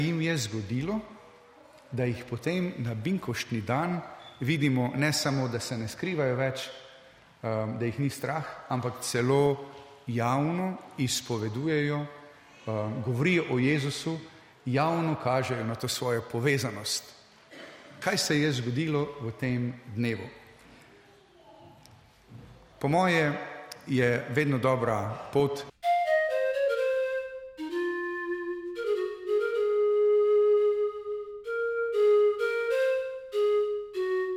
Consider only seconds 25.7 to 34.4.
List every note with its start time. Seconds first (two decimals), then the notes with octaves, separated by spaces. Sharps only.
25.83 F5
26.06 D#5
26.30 C5
26.54 C#5
26.69 A#4
26.77 C5
27.58 D#4
27.70 F4
28.76 A#4
28.85 G#4
28.96 F#4
29.26 G#4
29.40 A#4
29.54 G#4
31.45 A#4
31.92 G#4
32.39 A#4
32.70 C5
33.33 G#4
33.94 F#4